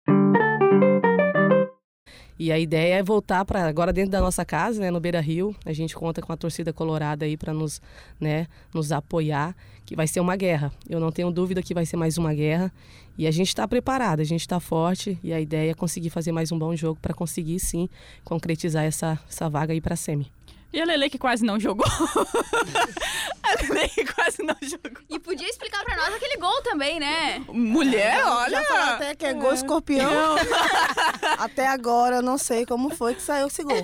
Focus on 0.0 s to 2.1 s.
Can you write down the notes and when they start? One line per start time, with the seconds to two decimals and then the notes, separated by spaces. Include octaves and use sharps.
0.08 D3 G3
0.35 A#4
0.39 D2 A4
0.61 G4
0.71 D3 G3
0.82 C5
1.03 F#2 A#4
1.19 D5
1.34 D#3 G3 D5
1.51 C5